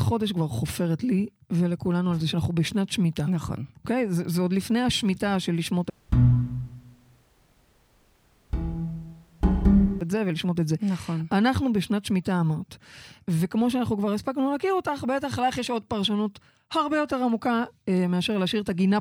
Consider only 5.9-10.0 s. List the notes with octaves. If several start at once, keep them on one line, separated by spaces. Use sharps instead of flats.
B2
E3
F#3
G3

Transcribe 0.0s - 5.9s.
חודש כבר חופרת לי ולכולנו על זה שאנחנו בשנת שמיטה, נכון, אוקיי? זה, זה עוד לפני השמיטה של לשמוט